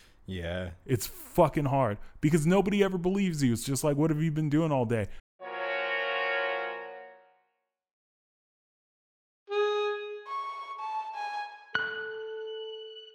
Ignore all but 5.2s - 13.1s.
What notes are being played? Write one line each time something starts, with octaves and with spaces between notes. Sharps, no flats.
A#2 F3 F#4 A#4 C#5
G#4
C#6
A5
G#5
A4 F#6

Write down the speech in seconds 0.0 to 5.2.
Yeah. It's fucking hard because nobody ever believes you. It's just like, what have you been doing all day?